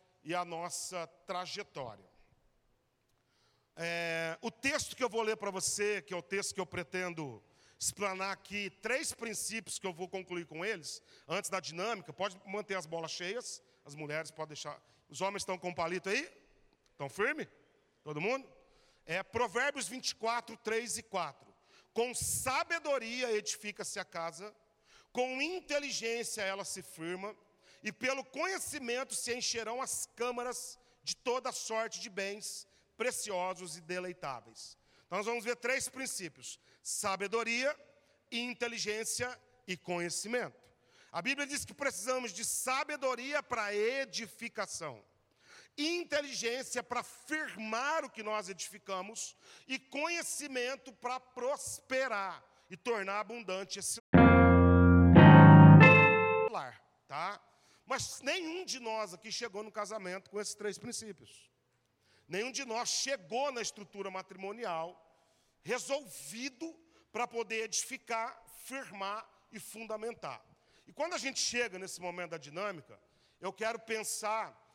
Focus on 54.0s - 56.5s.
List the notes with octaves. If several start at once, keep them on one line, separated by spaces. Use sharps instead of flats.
F2 A#3
G#2 D#3 F3 F#3 C#4 D#4
A4 C5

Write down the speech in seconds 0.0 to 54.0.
e a nossa trajetória. É, o texto que eu vou ler para você, que é o texto que eu pretendo explanar aqui, três princípios que eu vou concluir com eles, antes da dinâmica, pode manter as bolas cheias, as mulheres podem deixar. Os homens estão com palito aí? Estão firme? Todo mundo? É Provérbios 24, 3 e 4. Com sabedoria edifica-se a casa, com inteligência ela se firma, e pelo conhecimento se encherão as câmaras de toda sorte de bens preciosos e deleitáveis. Então, nós vamos ver três princípios: sabedoria, inteligência e conhecimento. A Bíblia diz que precisamos de sabedoria para edificação, inteligência para firmar o que nós edificamos e conhecimento para prosperar e tornar abundante esse